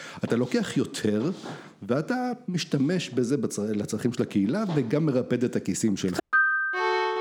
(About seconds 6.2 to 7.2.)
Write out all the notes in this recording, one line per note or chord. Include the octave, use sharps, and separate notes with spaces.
D#6 G6
F#4 A4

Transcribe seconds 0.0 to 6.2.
אתה לוקח יותר, ואתה משתמש בזה לצרכים של הקהילה, וגם מרפד את הכיסים שלך.